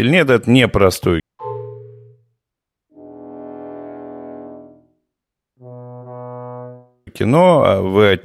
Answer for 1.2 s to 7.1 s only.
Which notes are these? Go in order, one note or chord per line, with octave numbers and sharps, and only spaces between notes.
A#2 G#4 A4 B4 A5 C6
E2 B2 D4 D#4
B2
B2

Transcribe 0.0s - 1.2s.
или нет. Это непростое